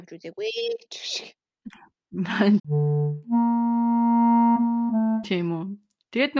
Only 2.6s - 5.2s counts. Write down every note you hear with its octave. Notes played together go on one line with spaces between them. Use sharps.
D3
A#3
A#3
A3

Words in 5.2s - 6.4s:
тийм үү. Тэгээд